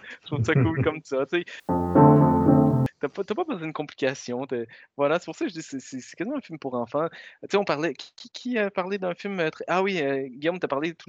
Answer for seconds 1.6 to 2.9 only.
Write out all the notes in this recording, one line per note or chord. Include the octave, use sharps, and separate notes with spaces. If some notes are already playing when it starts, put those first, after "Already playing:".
F2
D3 A3 C4
F2
D3 A3 C4
C3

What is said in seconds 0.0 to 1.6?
Je trouve ça cool comme ça. Tu